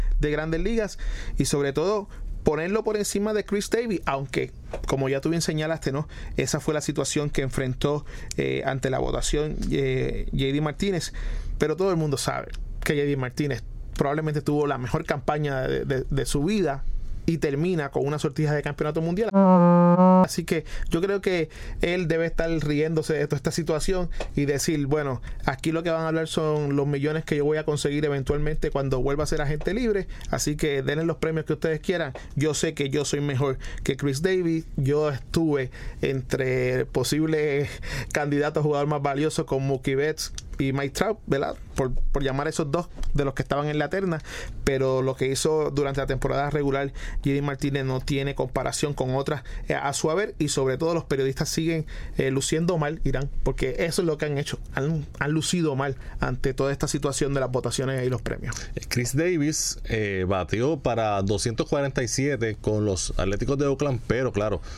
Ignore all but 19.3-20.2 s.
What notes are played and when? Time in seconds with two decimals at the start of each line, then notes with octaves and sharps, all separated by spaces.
19.34 G3
19.46 F#3
19.59 F3
19.96 F#3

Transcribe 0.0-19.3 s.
de grandes ligas y sobre todo ponerlo por encima de Chris Davis, aunque como ya tú bien señalaste, ¿no? Esa fue la situación que enfrentó eh, ante la votación eh, JD Martínez, pero todo el mundo sabe que JD Martínez probablemente tuvo la mejor campaña de, de- de su vida y termina con una sortija de campeonato mundial.